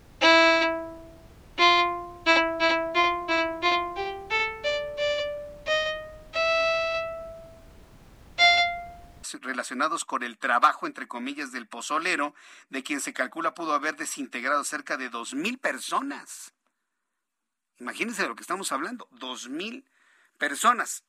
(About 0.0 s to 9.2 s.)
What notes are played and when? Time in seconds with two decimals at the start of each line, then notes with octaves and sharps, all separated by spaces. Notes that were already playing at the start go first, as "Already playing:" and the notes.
0.22 E4
1.58 F4
2.26 E4
2.60 E4
2.95 F4
3.29 E4
3.62 F4
3.96 G4
4.31 A4
4.64 D5
4.99 D5
5.67 D#5
6.35 E5
8.38 F5